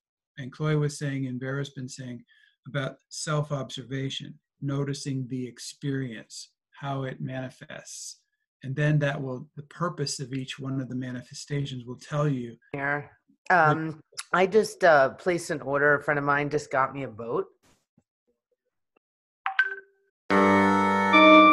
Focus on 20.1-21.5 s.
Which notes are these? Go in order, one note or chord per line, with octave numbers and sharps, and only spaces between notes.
G2 A4 A#4 F#5
D#4 D6